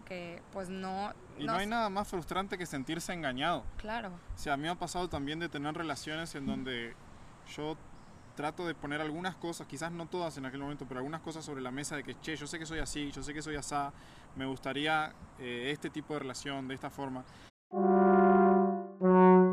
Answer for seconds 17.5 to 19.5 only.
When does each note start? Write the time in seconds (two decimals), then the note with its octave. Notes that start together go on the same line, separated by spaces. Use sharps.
17.73 G3 F4 F#4
19.01 F#3